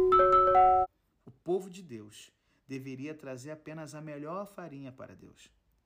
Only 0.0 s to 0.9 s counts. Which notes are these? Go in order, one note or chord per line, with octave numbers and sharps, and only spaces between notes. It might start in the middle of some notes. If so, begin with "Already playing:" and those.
Already playing: F#4
E6
C#5
E6
C#5
F#5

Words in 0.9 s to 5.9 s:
O povo de Deus deveria trazer apenas a melhor farinha para Deus.